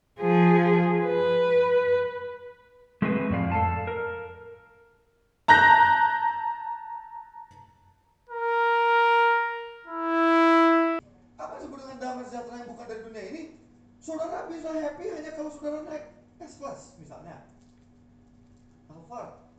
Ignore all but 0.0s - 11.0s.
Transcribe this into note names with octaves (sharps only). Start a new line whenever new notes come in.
F3 G#4
B4
G#3 A3 C4 F#4 G#4 B4
F2 A2 D5 F5
A4 F5 A5
A#4
A5 A#5 F#6 G6 A#6
A#4
E4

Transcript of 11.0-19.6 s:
apa yang disebut dengan damai sejahtera yang bukan dari dunia ini? Saudara bisa happy hanya kalau saudara naik S-Class misalnya. Alphard,